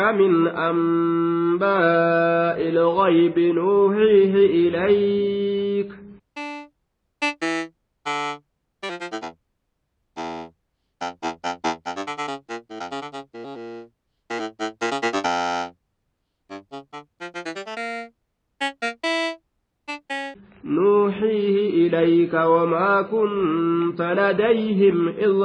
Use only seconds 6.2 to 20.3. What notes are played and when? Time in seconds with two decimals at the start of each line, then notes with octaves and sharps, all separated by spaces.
6.36 D4
7.22 D4
7.42 E3
8.06 D3
8.83 G3
8.90 F3
9.01 F3
9.12 A2
9.22 E2
10.17 E2
11.01 F2
11.23 E2
11.44 F2
11.64 E2
11.86 F2
11.97 G2
12.07 D3
12.18 D3
12.28 C#3
12.49 A#2
12.70 A2
12.80 F2
12.92 C#3
13.02 D3
13.13 C#3
13.34 A#2
13.44 C#3
13.56 A#2
14.30 A#2
14.39 A2
14.60 A2
14.81 A#2
14.91 C#3
15.02 A#2
15.13 G2
15.24 F2
16.50 G2
16.72 C#3
16.93 D3
17.21 F3
17.35 F3
17.45 E3
17.56 G3
17.66 A3
17.77 A#3
18.61 C#4
18.82 A#3
19.03 E4
19.88 D4
20.10 C#4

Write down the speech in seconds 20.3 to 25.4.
نوحيه إليك وما كنت لديهم إذ